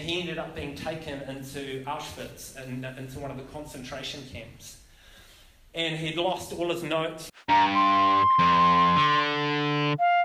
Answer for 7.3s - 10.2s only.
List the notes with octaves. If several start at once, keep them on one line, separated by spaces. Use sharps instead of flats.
G2 A#5
C6
F2
D3
F5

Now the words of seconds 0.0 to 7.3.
he ended up being taken into Auschwitz and uh, into one of the concentration camps. And he'd lost all his notes,